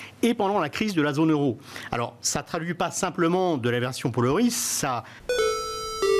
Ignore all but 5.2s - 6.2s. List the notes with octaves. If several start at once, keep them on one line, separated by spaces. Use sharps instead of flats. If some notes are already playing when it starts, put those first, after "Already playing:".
B4
A4
G4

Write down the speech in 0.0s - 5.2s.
et pendant la crise de la zone euro. Alors, ça traduit pas simplement de l'aversion pour le risque, ça